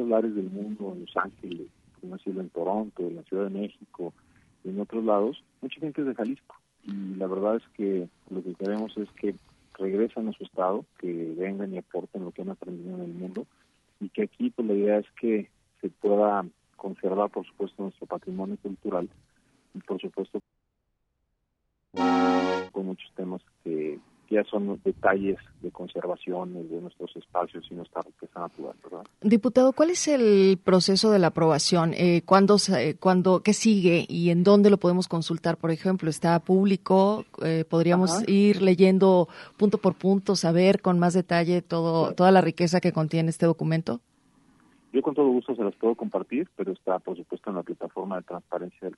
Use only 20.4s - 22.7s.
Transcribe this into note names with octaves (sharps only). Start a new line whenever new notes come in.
F#2 C4 C#4 A#4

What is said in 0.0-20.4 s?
lugares del mundo, en Los Ángeles, como sido en Toronto, en la Ciudad de México, en otros lados, mucha gente es de Jalisco. Y la verdad es que lo que queremos es que regresen a su estado, que vengan y aporten lo que han aprendido en el mundo, y que aquí pues la idea es que se pueda conservar, por supuesto, nuestro patrimonio cultural, y por supuesto